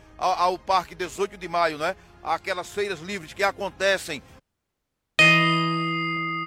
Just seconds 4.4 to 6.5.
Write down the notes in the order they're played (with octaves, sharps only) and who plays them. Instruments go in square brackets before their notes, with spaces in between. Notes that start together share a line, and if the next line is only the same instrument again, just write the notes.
[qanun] E3 A5 [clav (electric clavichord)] D#5 [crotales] D#6 C7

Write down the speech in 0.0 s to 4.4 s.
ao, Parque 18 de Maio, né? Aquelas feiras livres que acontecem